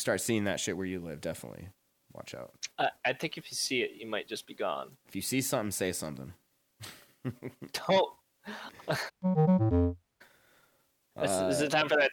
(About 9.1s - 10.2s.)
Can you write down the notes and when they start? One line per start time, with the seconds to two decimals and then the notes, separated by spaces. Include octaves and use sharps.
9.24 F#3
9.36 D#3
9.47 F#3
9.59 A2
9.70 F2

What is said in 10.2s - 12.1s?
is, is it time for that